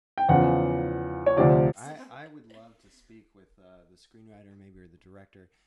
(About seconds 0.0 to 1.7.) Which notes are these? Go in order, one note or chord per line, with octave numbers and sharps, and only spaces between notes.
G5
E2 C#3 F3 F#5
C#5
D2 C3 F3 D5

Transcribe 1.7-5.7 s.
Yes. I I would love to speak with uh, the screenwriter, maybe or the director,